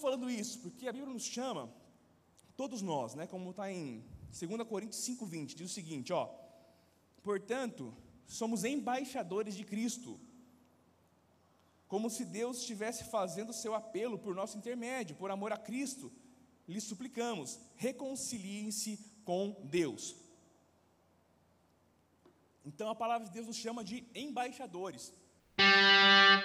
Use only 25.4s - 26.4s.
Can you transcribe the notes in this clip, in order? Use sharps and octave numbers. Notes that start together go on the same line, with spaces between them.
G3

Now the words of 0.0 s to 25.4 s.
falando isso? Porque a Bíblia nos chama, todos nós, né, como está em 2 Coríntios 5,20, diz o seguinte: ó, portanto, somos embaixadores de Cristo, como se Deus estivesse fazendo seu apelo por nosso intermédio, por amor a Cristo, lhe suplicamos, reconciliem-se com Deus. Então a palavra de Deus nos chama de embaixadores,